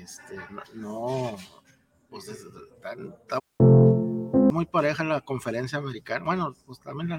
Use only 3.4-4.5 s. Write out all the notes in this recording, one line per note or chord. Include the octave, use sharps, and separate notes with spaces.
C3 F3 A3
G#3 C4 F4